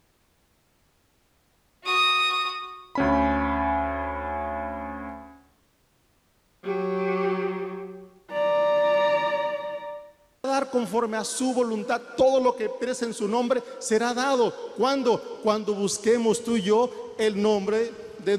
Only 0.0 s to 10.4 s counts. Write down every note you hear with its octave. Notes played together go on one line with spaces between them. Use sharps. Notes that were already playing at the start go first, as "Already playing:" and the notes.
F#4 D#6
D2 C#4 B5
F#3 G4
D5 A#5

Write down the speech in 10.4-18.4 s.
a dar conforme a su voluntad. Todo lo que pides en su nombre será dado. ¿Cuándo? Cuando busquemos tú y yo el nombre de